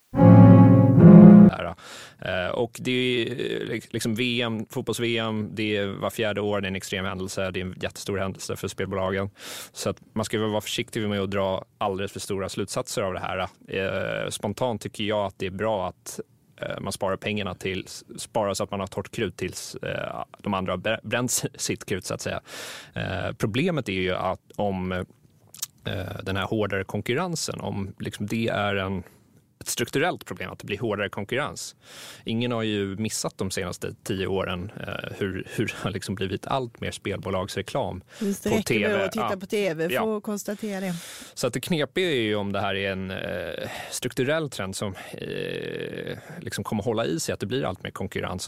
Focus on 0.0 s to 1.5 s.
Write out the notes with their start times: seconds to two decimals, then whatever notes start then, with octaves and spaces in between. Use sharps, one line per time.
0.17 A2 C3 F3 F#3 C4 C#4
0.95 A#2 E3 F3 G#3